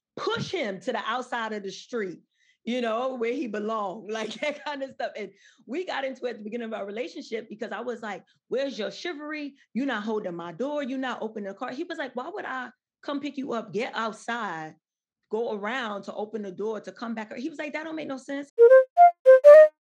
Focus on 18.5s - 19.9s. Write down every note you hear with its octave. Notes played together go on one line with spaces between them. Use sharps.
A#4
C5
F5
C5
D5
D#5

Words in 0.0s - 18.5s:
push him to the outside of the street, you know, where he belonged, like that kind of stuff. And we got into it at the beginning of our relationship because I was like, Where's your chivalry? You're not holding my door, you're not opening the car. He was like, Why would I come pick you up, get outside, go around to open the door to come back? He was like, That don't make no sense.